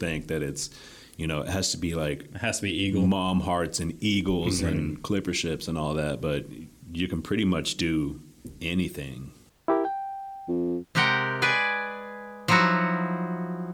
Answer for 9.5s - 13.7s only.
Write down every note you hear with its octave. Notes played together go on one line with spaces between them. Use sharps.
E4 G4 A#4
G5
F2
C3 G#3 G4 A#4 F#5 G5
G#4 B4 D5 G#5
F3 F#3 D#4 E4 F#4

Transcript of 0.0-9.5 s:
think that it's, you know, it has to be like It has to be eagle. mom hearts and eagles and clipper ships and all that, but you can pretty much do anything